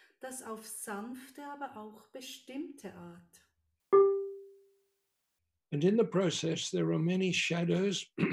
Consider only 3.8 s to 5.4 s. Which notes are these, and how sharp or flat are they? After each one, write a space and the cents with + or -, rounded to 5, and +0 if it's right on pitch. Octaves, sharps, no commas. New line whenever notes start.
G4 +10